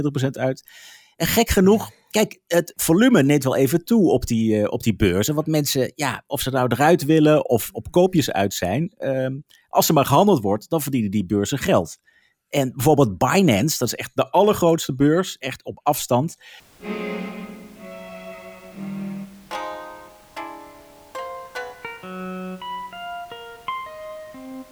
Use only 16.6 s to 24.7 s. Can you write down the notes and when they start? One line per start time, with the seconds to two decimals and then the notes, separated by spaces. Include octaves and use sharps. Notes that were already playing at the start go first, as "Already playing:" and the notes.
16.83 F3 F#3 G#3 A3 C4 G#4
17.77 F#3 E5
18.72 D#3 F3 G3
19.51 F3 G#3 D#4
20.36 G#3 D4 E4
21.15 A#3 C5
21.55 C#3 B3 B4
21.85 A#4
22.03 F#3
22.62 B5
22.93 F5
23.32 A#4
23.68 C6
23.86 D#5
24.34 C4